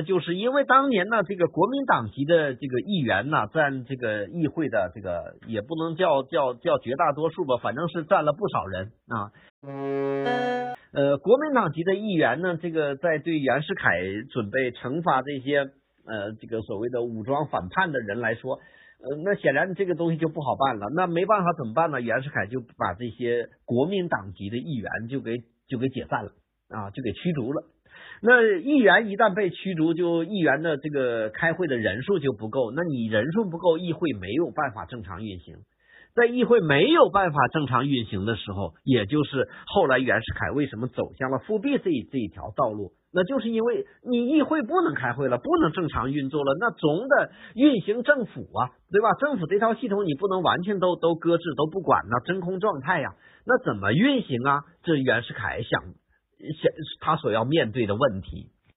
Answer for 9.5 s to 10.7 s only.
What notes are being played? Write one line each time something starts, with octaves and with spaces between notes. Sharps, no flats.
C#3
B3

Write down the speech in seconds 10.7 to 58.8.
呃，国民党籍的议员呢，这个在对袁世凯准备惩罚这些呃这个所谓的武装反叛的人来说，呃，那显然这个东西就不好办了。那没办法怎么办呢？袁世凯就把这些国民党籍的议员就给就给解散了啊，就给驱逐了。那议员一旦被驱逐，就议员的这个开会的人数就不够。那你人数不够，议会没有办法正常运行。在议会没有办法正常运行的时候，也就是后来袁世凯为什么走向了复辟这这一条道路，那就是因为你议会不能开会了，不能正常运作了，那总得运行政府啊，对吧？政府这套系统你不能完全都都搁置都不管那，真空状态呀，那怎么运行啊？这袁世凯想想他所要面对的问题。